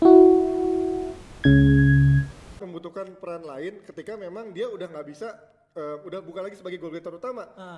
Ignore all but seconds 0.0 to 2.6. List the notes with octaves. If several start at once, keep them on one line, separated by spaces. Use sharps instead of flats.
E4 F#4
C#2 C#3 G#6